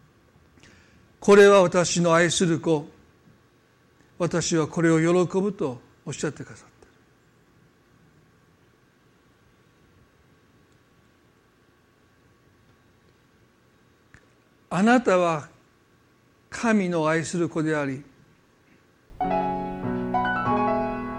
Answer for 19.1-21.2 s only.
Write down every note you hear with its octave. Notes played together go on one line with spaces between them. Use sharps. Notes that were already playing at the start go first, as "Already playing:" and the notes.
C#3 F#3 F#5
E5 G#5
E5 G#5
B2 F#3
F#5 B5
F#6
E6
B2 G#5 C#6
G#3
G#5 C#6
E5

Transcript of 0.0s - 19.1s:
これは私の愛する子私はこれを喜ぶとおっしゃってくださった。あなたは神の愛する子であり